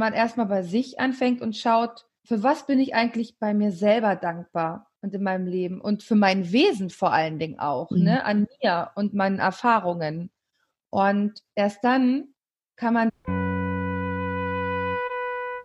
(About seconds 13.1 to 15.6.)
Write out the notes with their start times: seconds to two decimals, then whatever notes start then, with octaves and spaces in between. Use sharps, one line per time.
13.27 F#2 B4
15.10 B4